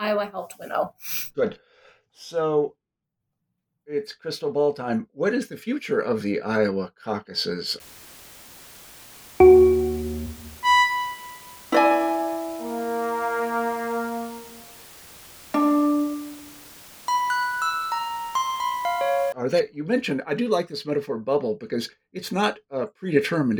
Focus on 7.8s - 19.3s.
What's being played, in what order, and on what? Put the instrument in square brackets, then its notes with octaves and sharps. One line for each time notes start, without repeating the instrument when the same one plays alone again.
[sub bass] D#2 [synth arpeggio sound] F#4
[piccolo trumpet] B5
[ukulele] E4 D5 G#5
[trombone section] A#3
[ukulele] D4
[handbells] B5
F#6
E6
A#5
C6
B5
F5
C#5